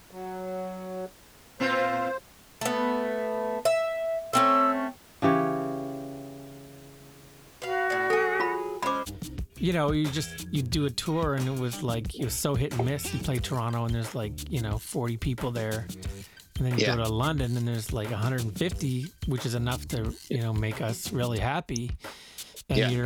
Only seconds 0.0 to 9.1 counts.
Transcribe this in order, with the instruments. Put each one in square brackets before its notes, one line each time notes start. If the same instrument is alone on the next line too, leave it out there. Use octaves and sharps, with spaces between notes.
[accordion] F#3
[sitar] A#2 C4 F4 [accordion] C5
[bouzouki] A3 B3
E5
[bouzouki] A3 C4 C#4 [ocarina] E6
[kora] C#3 E3 G4 C#5
[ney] F#4 [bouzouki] B4 F5
[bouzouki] A2 D5
[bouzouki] F#3 G#4 [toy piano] A4
[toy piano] F4 B5
[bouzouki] G#3 C5 [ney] C#4 [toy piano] B5 D6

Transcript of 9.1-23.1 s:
you know, you just you do a tour and it was like it was so hit and miss. You play Toronto and there's like, you know, 40 people there. and then you Yeah. go to London and there's like 150, which is enough to you know make us really happy. And Yeah. you're